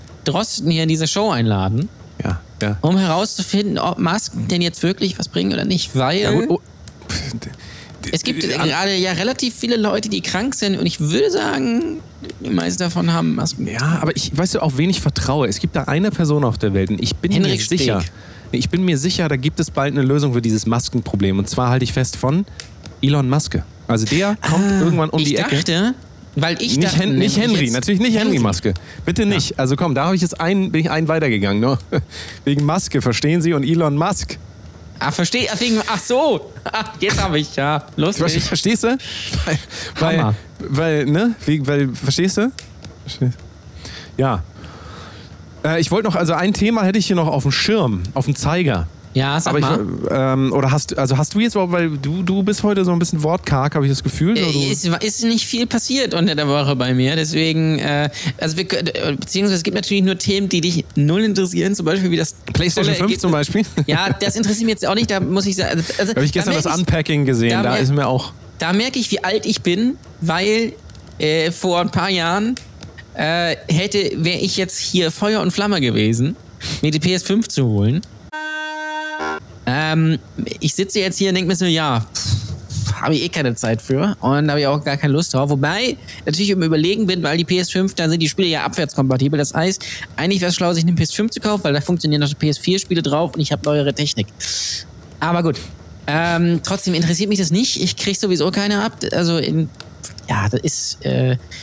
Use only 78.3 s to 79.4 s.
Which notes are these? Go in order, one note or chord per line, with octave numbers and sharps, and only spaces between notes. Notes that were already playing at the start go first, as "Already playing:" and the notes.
D#4
D#2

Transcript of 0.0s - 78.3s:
Drosten hier in diese Show einladen, Ja, ja. um herauszufinden, ob Masken denn jetzt wirklich was bringen oder nicht. Weil ja gut, oh, es gibt gerade ja relativ viele Leute, die krank sind und ich würde sagen, die meisten davon haben Masken. Ja, aber ich weißt du, auf wen ich vertraue. Es gibt da eine Person auf der Welt und ich bin Henrik mir sicher. Steg. Ich bin mir sicher, da gibt es bald eine Lösung für dieses Maskenproblem. Und zwar halte ich fest von Elon Musk. Also der kommt irgendwann um die Ecke. dachte, weil ich Nicht, dachte, Hen nicht Henry, natürlich nicht Henry Maske. Bitte nicht. Also komm, da habe ich jetzt einen, bin ich einen weitergegangen. Ne? Wegen Maske, verstehen Sie? Und Elon Musk. Ah, verstehe. Ach, ach so. Ah, jetzt habe ich, ja. Ver- Lustig. Verstehst du? Weil, weil, Hammer. weil, ne? Weil, verstehst du? Ja. Äh, ich wollte noch, also ein Thema hätte ich hier noch auf dem Schirm, auf dem Zeiger. Ja, sag Aber ich, mal. ähm, oder hast, also hast du jetzt, überhaupt- weil du, du bist heute so ein bisschen wortkarg, habe ich das Gefühl. Äh, Es ist nicht viel passiert unter der Woche bei mir, deswegen, äh, also wir, äh, beziehungsweise es gibt natürlich nur Themen, die dich null interessieren, zum Beispiel wie das PlayStation tolle 5 zum Beispiel. Ja, das interessiert mich jetzt auch nicht, da muss ich sagen. Also, habe ich gestern da das Unpacking gesehen, da da ist mir auch. Da merke ich, wie alt ich bin, weil äh, vor ein paar Jahren äh, hätte, wäre ich jetzt hier Feuer und Flamme gewesen, mir die PS5 zu holen.